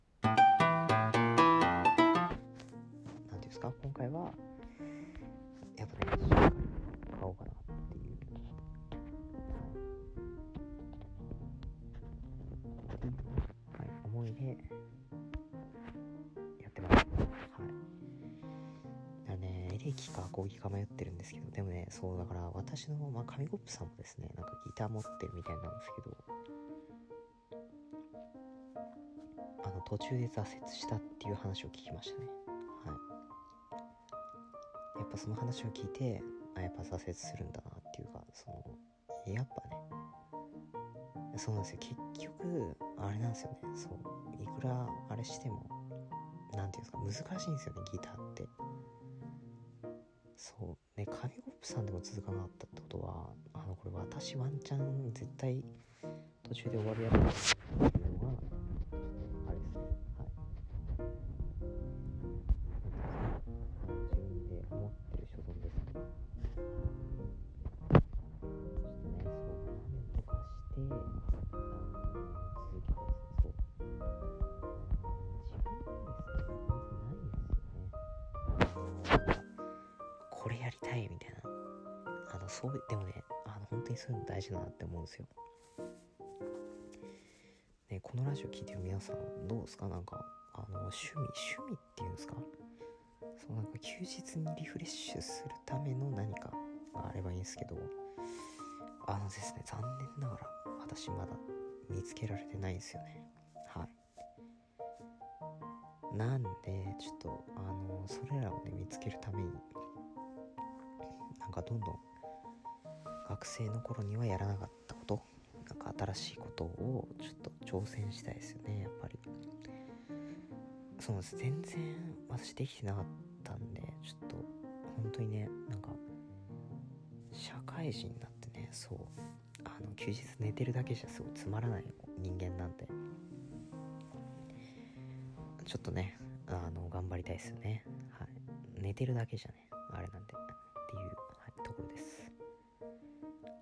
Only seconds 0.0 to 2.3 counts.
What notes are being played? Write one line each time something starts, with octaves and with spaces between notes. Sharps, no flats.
A2
G5
E3
A2
A#2
E3
F2
A5
E4
F3